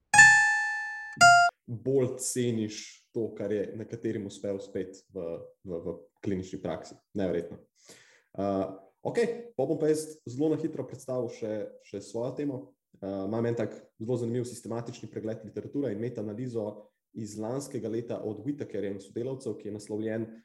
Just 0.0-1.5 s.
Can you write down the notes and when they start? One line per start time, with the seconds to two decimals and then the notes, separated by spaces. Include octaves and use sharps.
0.14 G#5 A5
1.21 F5